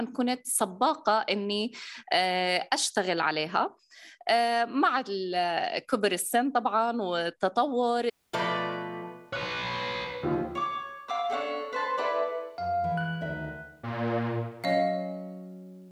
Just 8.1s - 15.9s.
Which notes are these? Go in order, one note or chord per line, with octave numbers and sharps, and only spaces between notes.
B2 F3 A3 B4 D5
B4 C#5 F#6
D#2 F3
C#5 D6
F5 D6 E6
C#4 D4 G4 A4
B4 C5 A5
E4 A4 B4 D5
F#2 F5
E3 G#3
F#6
D2 D#3 E5
A#2
F#3 C#4 D#5 F5